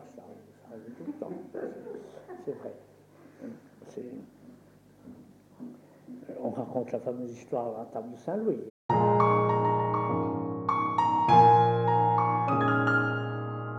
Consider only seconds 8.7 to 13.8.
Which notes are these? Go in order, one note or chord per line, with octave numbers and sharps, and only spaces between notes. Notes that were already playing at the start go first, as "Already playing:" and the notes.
A#2 F3 G#3 A#5
C#6
A#5
A#5
A#5
C#6
G#2 F3 A#3 C#4
C#6
A#5
A#2 F3 A#3 G#5
A#5
C#6
A#2 G#3 C#4 D#6
G#6
F6
F6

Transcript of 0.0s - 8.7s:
que ça, arrive tout le temps. C'est vrai. On raconte la fameuse histoire à la table de Saint-Louis.